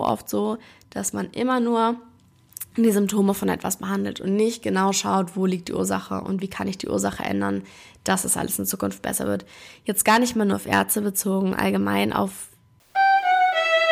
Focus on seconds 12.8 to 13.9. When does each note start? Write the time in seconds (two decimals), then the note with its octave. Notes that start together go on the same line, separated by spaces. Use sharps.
12.96 G5
13.25 F#5
13.55 E5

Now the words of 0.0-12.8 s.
oft so, dass man immer nur die Symptome von etwas behandelt und nicht genau schaut, wo liegt die Ursache und wie kann ich die Ursache ändern, dass es alles in Zukunft besser wird. Jetzt gar nicht mal nur auf Ärzte bezogen, allgemein auf